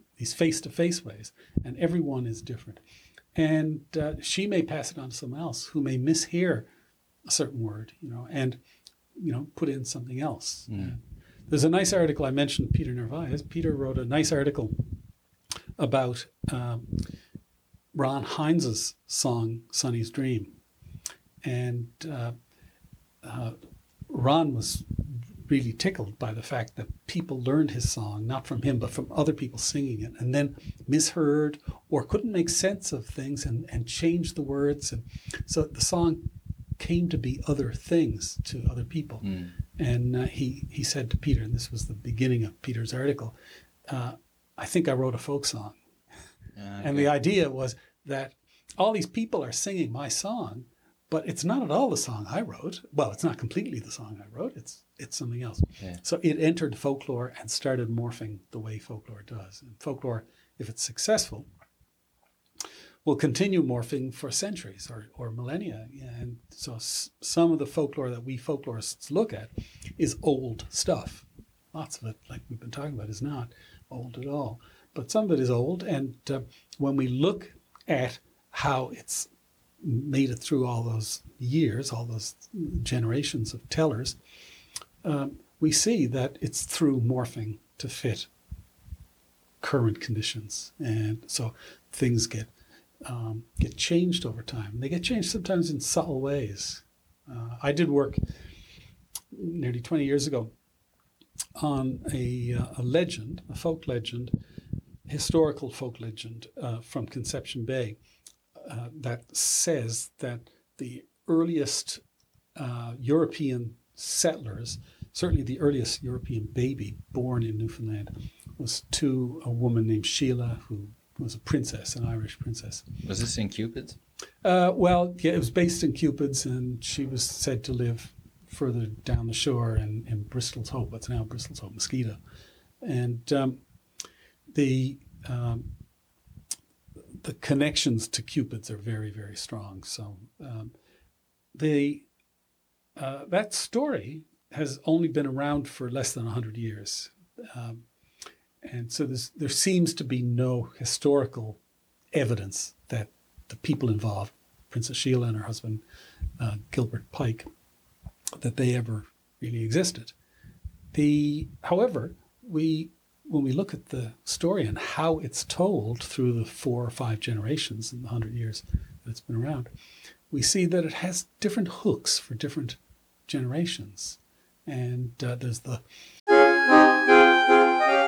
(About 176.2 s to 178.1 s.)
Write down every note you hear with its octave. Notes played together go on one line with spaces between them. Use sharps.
C#4 F4 G#4 G#5
C4 D#4 G4
C4 F4 G#4 G5
C4 F4 G#4
D#5
C#4 G4 F5